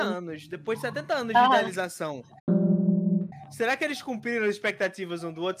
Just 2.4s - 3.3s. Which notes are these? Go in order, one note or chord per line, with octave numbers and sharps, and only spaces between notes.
F3 G3 G#3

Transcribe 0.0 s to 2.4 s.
anos, depois de 70 anos de idealização,